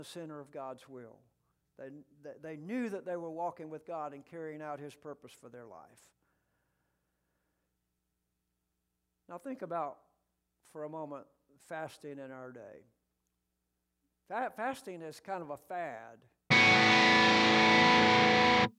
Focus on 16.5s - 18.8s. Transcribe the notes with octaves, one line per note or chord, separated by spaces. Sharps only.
A2 B3